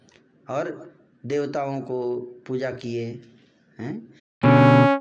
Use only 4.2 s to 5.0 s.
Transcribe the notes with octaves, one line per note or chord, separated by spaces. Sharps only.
B2 D3 C#4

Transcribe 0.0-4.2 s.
और देवताओं को पूजा किए, हैं?